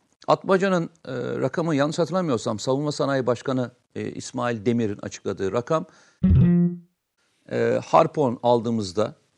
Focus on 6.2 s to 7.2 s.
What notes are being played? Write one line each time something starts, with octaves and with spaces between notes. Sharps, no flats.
F#3
F2
C3
F3